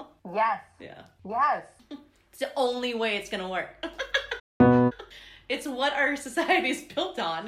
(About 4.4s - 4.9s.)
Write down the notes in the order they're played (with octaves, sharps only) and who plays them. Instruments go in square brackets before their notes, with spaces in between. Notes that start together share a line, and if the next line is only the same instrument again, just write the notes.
[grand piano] B2 B3